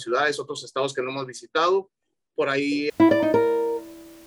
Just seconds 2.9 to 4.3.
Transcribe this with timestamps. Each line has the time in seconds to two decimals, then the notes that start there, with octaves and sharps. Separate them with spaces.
3.00 E4
3.11 D5
3.22 D#4
3.34 A#4